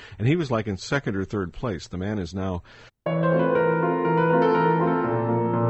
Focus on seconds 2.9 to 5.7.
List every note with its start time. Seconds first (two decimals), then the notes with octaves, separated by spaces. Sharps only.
3.06 E3 C#5
3.23 C5
3.31 A3 C4 F4
3.39 B4
3.55 E3 A#4
3.80 A3 C4 F4
4.05 E3 A#4
4.17 B4
4.29 A3 C4 F4 A#4
4.42 A4
4.54 E3 A#4
4.79 A3 C4 F4
4.87 A4
5.04 A#2
5.28 F3 A#3
5.53 A#2